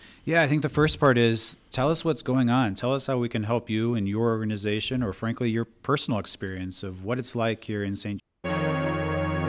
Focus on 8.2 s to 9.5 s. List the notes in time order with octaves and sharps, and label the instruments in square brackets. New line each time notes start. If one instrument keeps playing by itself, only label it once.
[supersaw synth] F2 D#3 C#5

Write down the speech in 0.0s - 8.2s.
Yeah, I think the first part is tell us what's going on. Tell us how we can help you and your organization, or frankly, your personal experience of what it's like here in St.